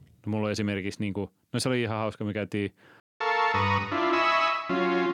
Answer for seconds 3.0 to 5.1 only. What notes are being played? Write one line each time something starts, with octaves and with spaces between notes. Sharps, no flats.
A4 A#4 F5 A5 C#6
G2 B4 A#5 C#6 D#6
D4 E4 F4
D#5 E5 G#5 B5 C#6 E6
F#3 C#4 F4